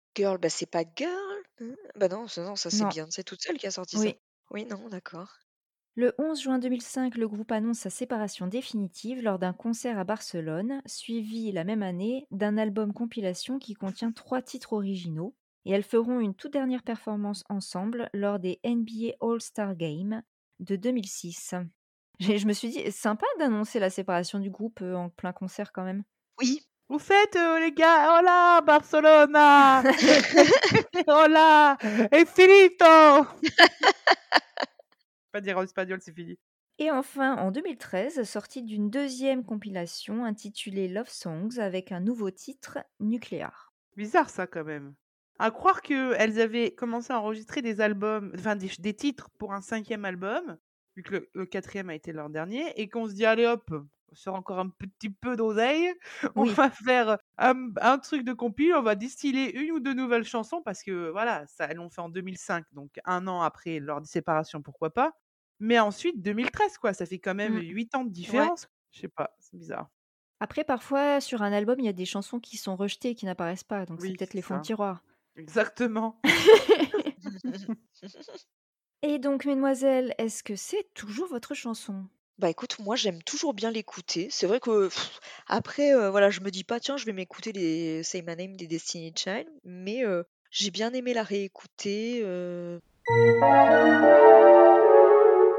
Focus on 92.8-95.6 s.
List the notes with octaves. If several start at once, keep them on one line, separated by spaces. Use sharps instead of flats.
A#2 A#4 B6
C#4 C#5 E5 F5 G#5 A#5
A#3 D#4 D#5 F#6 A#6
F4 A4 D5 E5 G5 A#5
F#4 G#4 A4 C#5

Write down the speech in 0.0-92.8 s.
Girl, bah c'est pas Girl. hein? Bah non, ça, non, ça c'est bien. C'est toute seule qui a sorti ça. Oui. Oui, non, d'accord. Le 11 juin 2005, le groupe annonce sa séparation définitive lors d'un concert à Barcelone, suivi la même année d'un album compilation qui contient trois titres originaux. Et elles feront une toute dernière performance ensemble lors des NBA All-Star Games de 2006. J'ai- Je me suis dit, sympa d'annoncer la séparation du groupe euh, en plein concert quand même. Oui, Vous faites, euh, les gars, hola, Barcelona Hola Et finito Pas dire en espagnol, c'est fini. Et enfin, en 2013, sortie d'une deuxième compilation intitulée Love Songs avec un nouveau titre, Nucléar. Bizarre ça quand même. À croire qu'elles avaient commencé à enregistrer des albums, enfin des, des titres pour un cinquième album, vu que le, le quatrième a été leur dernier, et qu'on se dit allez hop, on sort encore un petit peu d'oseille, on Oui. va faire un, un truc de compil, on va distiller une ou deux nouvelles chansons, parce que voilà, ça, elles l'ont fait en 2005, donc un an après leur séparation, pourquoi pas. Mais ensuite, 2013, quoi, ça fait quand même Mm. huit ans de différence. Je sais pas, c'est bizarre. Après, parfois, sur un album, il y a des chansons qui sont rejetées, qui n'apparaissent pas, donc c'est peut-être les fonds de tiroir. Exactement. Et donc, mesdemoiselles, est-ce que c'est toujours votre chanson? Bah écoute, moi j'aime toujours bien l'écouter. C'est vrai que pff, après, euh, voilà, je me dis pas, tiens, je vais m'écouter les Say My Name des Destiny Child, mais euh, j'ai bien aimé la réécouter, euh,